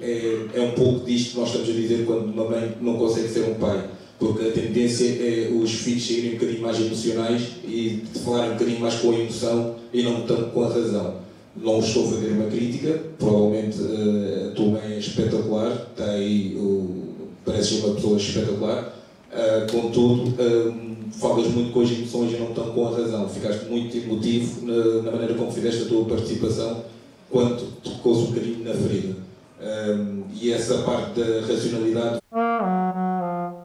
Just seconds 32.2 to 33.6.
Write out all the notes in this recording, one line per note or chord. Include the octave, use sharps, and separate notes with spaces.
A#3
F#3
F#3
F3